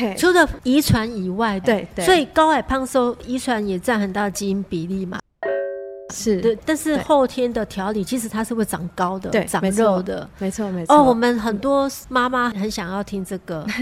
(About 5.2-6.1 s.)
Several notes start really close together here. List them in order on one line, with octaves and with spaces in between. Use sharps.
E5 G4 C#5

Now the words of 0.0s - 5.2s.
除了遗传以外，对对，所以高矮胖瘦遗传也占很大的基因比例嘛。